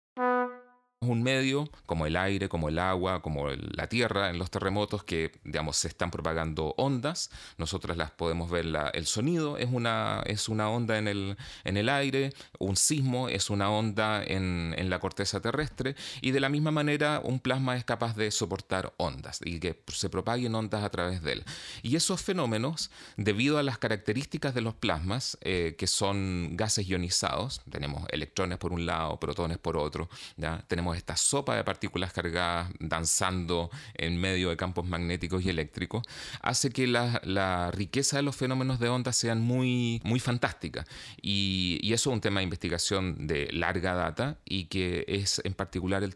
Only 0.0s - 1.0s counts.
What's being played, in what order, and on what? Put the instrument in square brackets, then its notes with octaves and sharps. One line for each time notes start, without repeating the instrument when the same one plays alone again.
[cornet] B3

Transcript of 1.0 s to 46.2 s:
es un medio, como el aire, como el agua, como la tierra, en los terremotos que, digamos, se están propagando ondas. Nosotros las podemos ver, el sonido es una, es una onda en el, en el aire, un sismo es una onda en, en la corteza terrestre y de la misma manera un plasma es capaz soportar ondas y que se propaguen ondas a través de él. Y esos fenómenos, debido a las características de los plasmas, eh, que son gases ionizados, tenemos electrones por un lado, protones por otro, ¿ya? tenemos esta sopa de partículas cargadas danzando en medio de campos magnéticos y eléctricos, hace que la, la riqueza de los fenómenos de ondas sean muy, muy fantástica. Y, y eso es un tema de investigación de larga data y que es en particular el